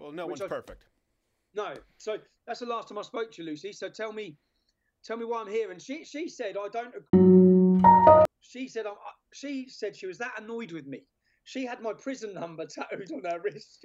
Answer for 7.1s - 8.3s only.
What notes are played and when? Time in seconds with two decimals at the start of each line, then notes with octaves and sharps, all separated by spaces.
7.13 F#3
7.84 A#5
8.07 D#5